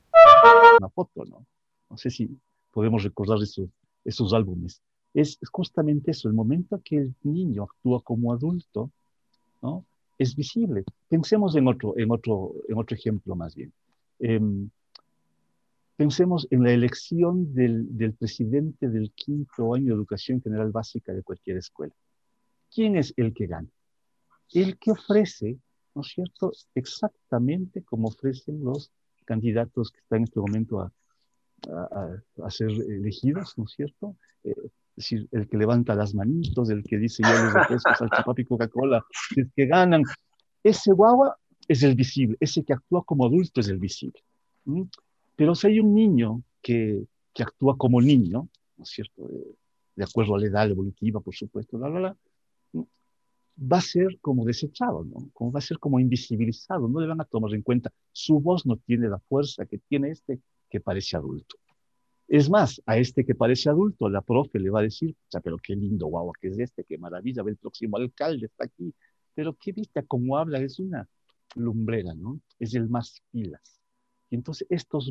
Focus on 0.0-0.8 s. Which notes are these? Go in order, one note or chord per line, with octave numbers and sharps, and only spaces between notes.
E5
D5
A#4
A#4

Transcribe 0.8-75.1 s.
la foto, ¿no? No sé si podemos recordar esos, esos álbumes. Es, es justamente eso, el momento que el niño actúa como adulto, ¿no? es visible. Pensemos en otro, en otro, en otro ejemplo más bien. Em, pensemos en la elección del, del, presidente del quinto año de educación general básica de cualquier escuela. ¿Quién es el que gana? El que ofrece, ¿no es cierto?, exactamente como ofrecen los candidatos que están en este momento a, a, a ser elegidos, ¿no es cierto? Eh, decir, el que levanta las manitos, el que dice yo les ofrezco salchipapa y Coca-Cola, el que ganan. Ese guagua es el visible, ese que actúa como adulto es el visible. Pero si hay un niño que, que actúa como niño, ¿no es cierto? De, acuerdo a la edad evolutiva, por supuesto, la, la, la, va a ser como desechado, ¿no? Como va a ser como invisibilizado, no le van a tomar en cuenta. Su voz no tiene la fuerza que tiene este que parece adulto. Es más, a este que parece adulto, la profe le va a decir, o sea, pero qué lindo guau, que es este, qué maravilla, el próximo alcalde, está aquí. Pero qué vista, cómo habla, es una lumbrera, ¿no? Es el más pilas. Y entonces estos